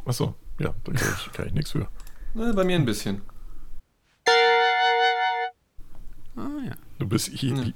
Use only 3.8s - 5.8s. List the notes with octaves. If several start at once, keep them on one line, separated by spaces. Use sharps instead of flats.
A#4 F#5 A6 C7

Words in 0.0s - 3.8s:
Achso, ja, da kann ich, kann ich nichts für. Na, bei mir ein bisschen.